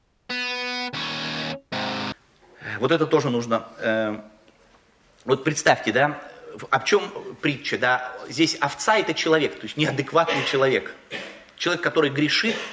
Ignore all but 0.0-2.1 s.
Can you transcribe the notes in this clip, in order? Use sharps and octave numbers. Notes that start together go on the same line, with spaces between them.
B3
D#2 C#4
G#2 C3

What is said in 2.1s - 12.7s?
Вот это тоже нужно. Э, вот представьте, да, о чем притча, да, здесь овца это человек, то есть неадекватный человек. Человек, который грешит,